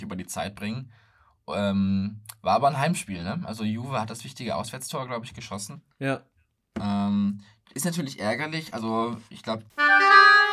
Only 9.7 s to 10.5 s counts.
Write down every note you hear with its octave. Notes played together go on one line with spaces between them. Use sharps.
D4
G5
G4
G#4